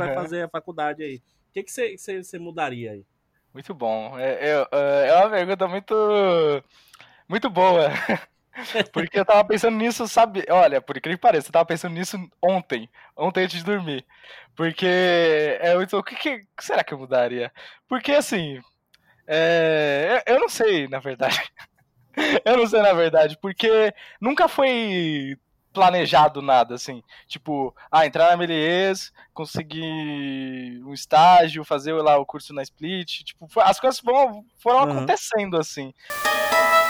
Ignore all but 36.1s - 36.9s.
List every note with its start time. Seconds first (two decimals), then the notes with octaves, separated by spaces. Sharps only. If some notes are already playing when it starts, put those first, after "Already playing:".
Already playing: D5
36.25 D#5 G#5
36.52 E5 B5
36.72 E5